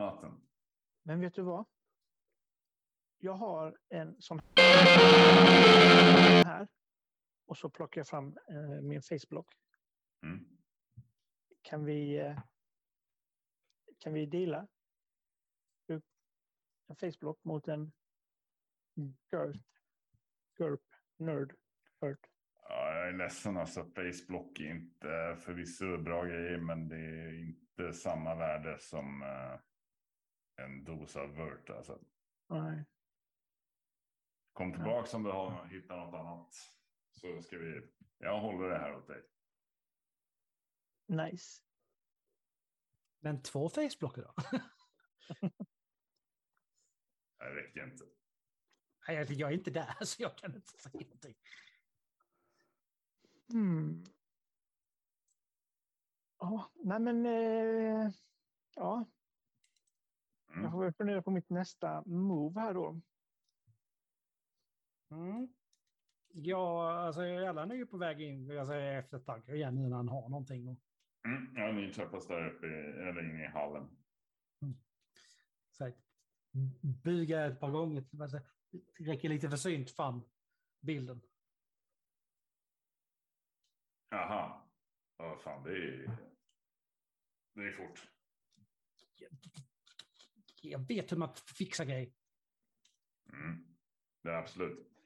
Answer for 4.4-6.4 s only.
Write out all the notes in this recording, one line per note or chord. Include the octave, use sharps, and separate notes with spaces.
F#2 C5
F3 C#5
C5
F#2
A#4
F3
F#2
F3
F#2 A4
F3
F#2
F3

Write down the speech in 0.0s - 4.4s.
natten. Men vet du vad? Jag har en sån